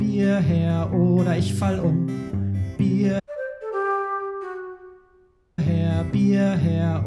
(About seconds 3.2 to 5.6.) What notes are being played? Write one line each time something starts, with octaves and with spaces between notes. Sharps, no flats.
D5
C5
A4
G4
F#4